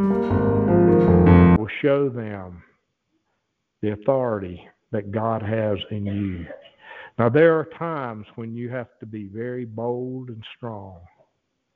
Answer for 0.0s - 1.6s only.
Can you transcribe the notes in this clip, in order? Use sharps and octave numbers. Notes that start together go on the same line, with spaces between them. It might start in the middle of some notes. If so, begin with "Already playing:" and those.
Already playing: G3
A#3
G#1
G#2
F3
D#3
F1
F2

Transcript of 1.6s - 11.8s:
will show them the authority that God has in you. Now, there are times when you have to be very bold and strong,